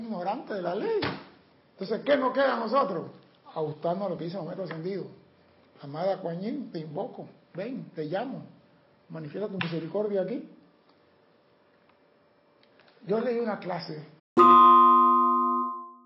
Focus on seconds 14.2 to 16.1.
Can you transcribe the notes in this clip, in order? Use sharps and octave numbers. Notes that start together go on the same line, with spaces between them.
B3 F4 C6 D#6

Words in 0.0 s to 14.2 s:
ignorantes de la ley. Entonces, ¿qué nos queda a nosotros? Ajustarnos a lo que dice el Maestro Ascendido. Amada Coañín, te invoco, ven, te llamo, manifiesta tu misericordia aquí. Yo leí una clase